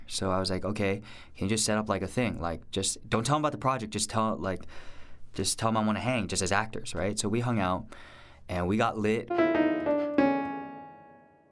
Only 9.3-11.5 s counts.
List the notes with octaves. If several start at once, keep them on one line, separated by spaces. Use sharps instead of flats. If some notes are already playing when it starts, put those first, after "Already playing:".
Already playing: F4
E4
D#4
D4
C#4